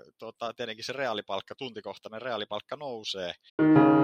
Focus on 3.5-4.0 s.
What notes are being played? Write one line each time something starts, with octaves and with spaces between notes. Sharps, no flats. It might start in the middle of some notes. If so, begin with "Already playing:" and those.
D#3
C#3